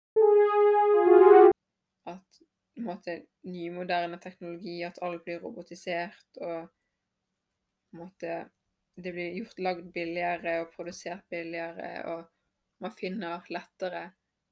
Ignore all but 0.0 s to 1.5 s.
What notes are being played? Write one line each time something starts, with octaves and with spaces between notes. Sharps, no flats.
A4
G#4
F4
F#4
G4
G#4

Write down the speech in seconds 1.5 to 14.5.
at måte, nymoderne teknologi, at alt blir robotisert og en måte, det blir gjort lagd billigere og produsert billigere, og man finner lettere